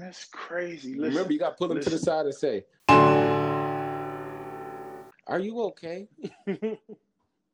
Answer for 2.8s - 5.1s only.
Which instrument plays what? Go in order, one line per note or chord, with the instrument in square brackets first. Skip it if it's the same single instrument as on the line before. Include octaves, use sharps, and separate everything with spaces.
[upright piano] A1 D3 F#3 G#5 C6 E7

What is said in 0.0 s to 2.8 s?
That's crazy. Listen, Remember, you got to pull them listen. to the side and say,